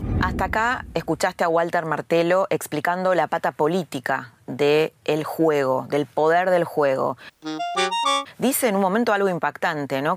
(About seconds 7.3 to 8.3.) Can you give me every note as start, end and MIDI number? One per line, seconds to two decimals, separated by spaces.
7.45 7.56 51
7.59 7.72 77
7.77 7.85 54
7.77 7.85 67
7.77 7.85 86
7.91 8.03 82
8.05 8.18 61
8.05 8.18 85
8.05 8.18 86